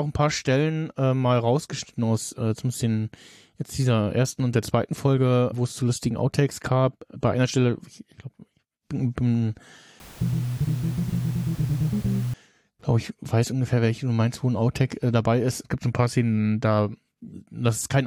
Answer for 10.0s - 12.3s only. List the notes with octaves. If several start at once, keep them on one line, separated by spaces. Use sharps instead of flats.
B2 F3
E3
D3
B2 D#3
E3
F3
F#3
B2 F3
E3
F3
E3
B2 D#3
D3
D#3
G#3
B2 G3